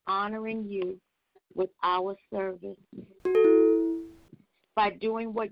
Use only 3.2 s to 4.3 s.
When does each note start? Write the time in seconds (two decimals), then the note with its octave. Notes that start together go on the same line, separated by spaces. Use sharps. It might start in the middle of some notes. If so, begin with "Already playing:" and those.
3.25 F#4
3.35 A4
3.44 E4